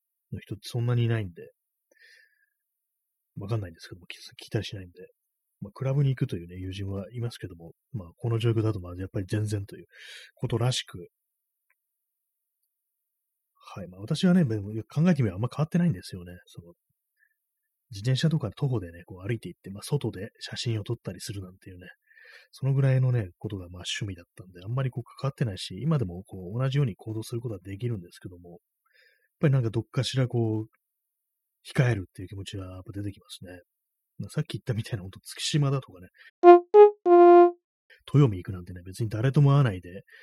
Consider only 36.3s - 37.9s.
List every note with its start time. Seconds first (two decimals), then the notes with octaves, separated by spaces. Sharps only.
36.44 F4
36.74 G#4
37.06 F4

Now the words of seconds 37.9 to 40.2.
豊見行くなんてね、別に誰とも会わないで、